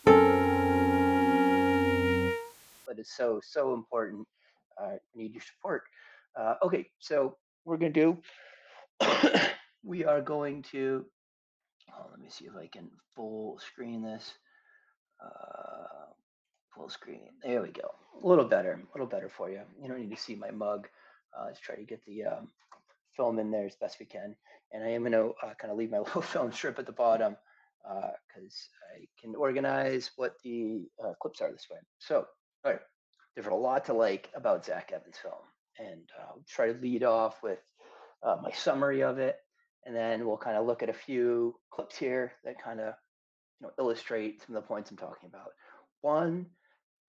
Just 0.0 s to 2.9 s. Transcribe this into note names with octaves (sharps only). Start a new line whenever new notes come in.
F#2 C4 C#4 A4 A#4